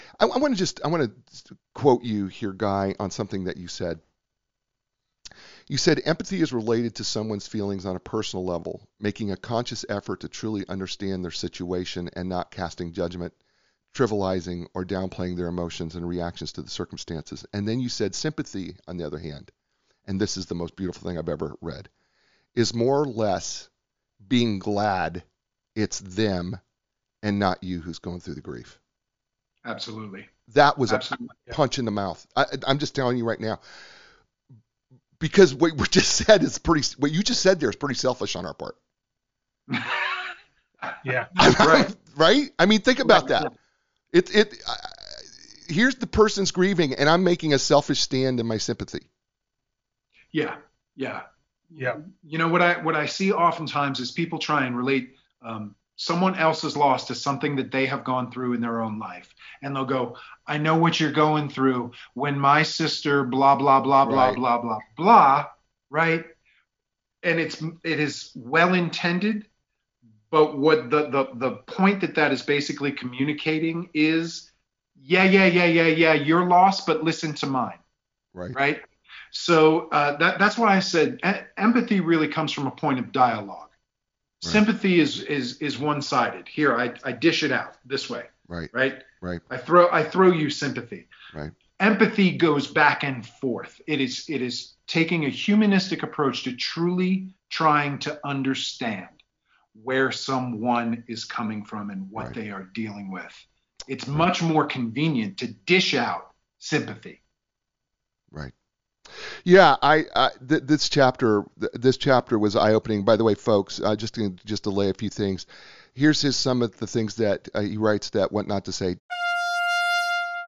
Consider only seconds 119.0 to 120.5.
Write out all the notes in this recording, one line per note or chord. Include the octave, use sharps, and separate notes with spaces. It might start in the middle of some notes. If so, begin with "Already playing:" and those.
F5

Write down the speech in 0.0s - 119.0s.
I, I want to just I want to quote you here, Guy, on something that you said. You said empathy is related to someone's feelings on a personal level, making a conscious effort to truly understand their situation and not casting judgment, trivializing, or downplaying their emotions and reactions to the circumstances. And then you said sympathy, on the other hand, and this is the most beautiful thing I've ever read, is more or less being glad it's them and not you who's going through the grief. Absolutely. That was Absolutely. a punch in the mouth. I, I'm just telling you right now. Because what we just said is pretty, what you just said there is pretty selfish on our part. Yeah. Right. right? I mean, think about that. It, it, uh, here's the person's grieving, and I'm making a selfish stand in my sympathy. Yeah. Yeah. Yeah. You know what I what I see oftentimes is people try and relate um, someone else's loss to something that they have gone through in their own life, and they'll go, "I know what you're going through when my sister blah blah blah blah Right. blah blah blah," right? And it's it is well intended, but what the the the point that that is basically communicating is, yeah yeah yeah yeah yeah, you're lost, but listen to mine Right. right? So uh, that that's why I said e- empathy really comes from a point of dialogue. Right. Sympathy is is is one-sided. Here, I, I dish it out this way, Right. right? Right. I throw I throw you sympathy. Right. Empathy goes back and forth. It is it is taking a humanistic approach to truly trying to understand where someone is coming from and what Right. they are dealing with. It's much more convenient to dish out sympathy. Right. Yeah, I, I th- this chapter th- this chapter was eye opening. By the way, folks, uh, just to, just to lay a few things. Here's his some of the things that uh, he writes that what not to say.